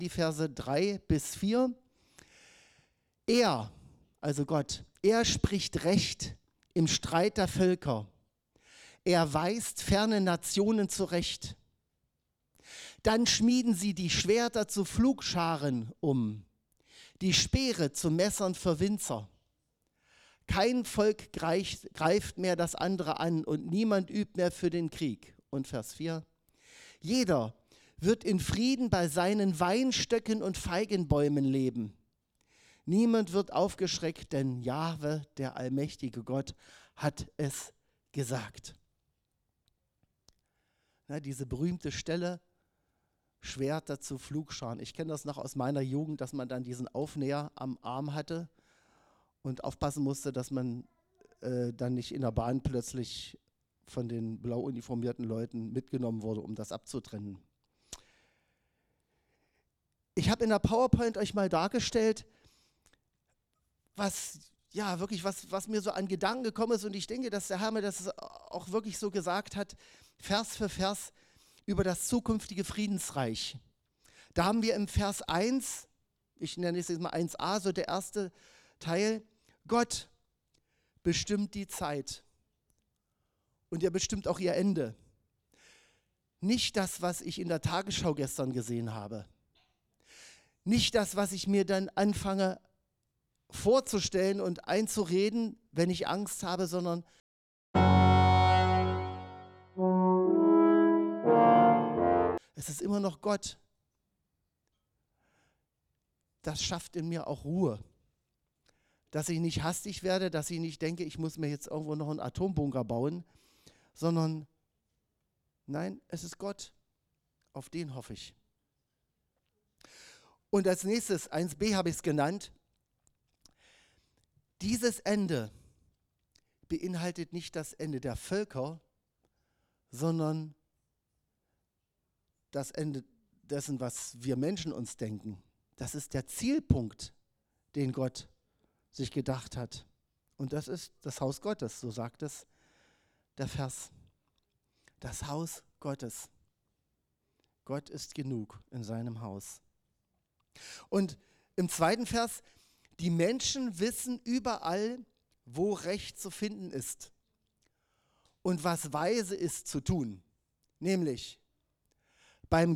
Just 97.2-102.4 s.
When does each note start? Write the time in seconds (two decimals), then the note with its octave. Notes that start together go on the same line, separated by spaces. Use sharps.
97.75 F#1 F#3
99.77 F#3
100.25 G#3 E4
101.24 A#2 D3 D#3 F3 F#3 A#3
101.94 C2 F2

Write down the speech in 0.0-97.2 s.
die Verse 3 bis 4. Er, also Gott, er spricht Recht im Streit der Völker. Er weist ferne Nationen zurecht. Dann schmieden sie die Schwerter zu Flugscharen um, die Speere zu Messern für Winzer. Kein Volk greift mehr das andere an und niemand übt mehr für den Krieg. Und Vers 4. Jeder wird in Frieden bei seinen Weinstöcken und Feigenbäumen leben. Niemand wird aufgeschreckt, denn Jahwe, der allmächtige Gott, hat es gesagt. Na, diese berühmte Stelle, Schwerter zu Flugscharen. Ich kenne das noch aus meiner Jugend, dass man dann diesen Aufnäher am Arm hatte und aufpassen musste, dass man äh, dann nicht in der Bahn plötzlich von den blau uniformierten Leuten mitgenommen wurde, um das abzutrennen. Ich habe in der PowerPoint euch mal dargestellt, was ja wirklich was, was mir so an Gedanken gekommen ist und ich denke, dass der Herr mir das auch wirklich so gesagt hat, Vers für Vers über das zukünftige Friedensreich. Da haben wir im Vers 1, ich nenne es jetzt mal 1a, so der erste Teil, Gott bestimmt die Zeit und er bestimmt auch ihr Ende. Nicht das, was ich in der Tagesschau gestern gesehen habe nicht das, was ich mir dann anfange vorzustellen und einzureden, wenn ich Angst habe, sondern